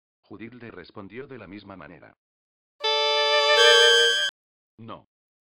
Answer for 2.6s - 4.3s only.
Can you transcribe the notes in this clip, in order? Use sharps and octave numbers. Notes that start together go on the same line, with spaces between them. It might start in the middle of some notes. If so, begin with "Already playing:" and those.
A4 D5
A#4 G6 G#6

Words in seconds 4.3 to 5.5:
No.